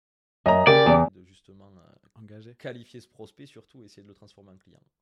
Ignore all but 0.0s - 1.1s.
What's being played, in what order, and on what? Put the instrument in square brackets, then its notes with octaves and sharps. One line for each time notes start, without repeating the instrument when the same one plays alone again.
[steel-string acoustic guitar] F#2 [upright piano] D#5 E5 A#5
[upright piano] C#3 G4 [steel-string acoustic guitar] A#4 [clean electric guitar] D5
[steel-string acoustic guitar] E2